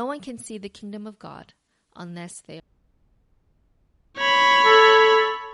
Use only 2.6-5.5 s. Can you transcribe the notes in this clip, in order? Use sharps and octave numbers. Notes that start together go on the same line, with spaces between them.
C#5 B5
A4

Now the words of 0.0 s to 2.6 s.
one can see the kingdom of God unless they